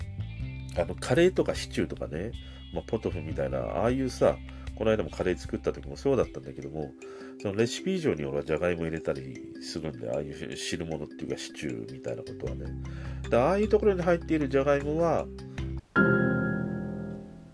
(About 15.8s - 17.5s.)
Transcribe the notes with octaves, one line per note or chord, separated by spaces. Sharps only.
E1 C3 F3 C4 F6 G#6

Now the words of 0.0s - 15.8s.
あの、カレーとかシチューとかね、まあ、ポトフみたいな、ああいうさ、この間もカレー作った時もそうだったんだけども、そのレシピ以上に俺はじゃがいも入れたりするんで、ああいう汁物っていうかシチューみたいなことはね。でああいうところに入っているじゃがいもは、